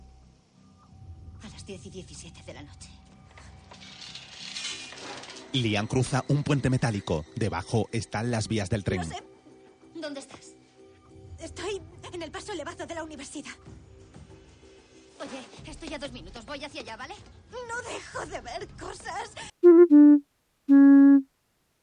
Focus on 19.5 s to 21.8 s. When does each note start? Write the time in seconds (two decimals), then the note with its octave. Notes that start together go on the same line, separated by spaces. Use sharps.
19.63 F4
19.71 E4
19.78 F4
19.90 D4
20.69 C#4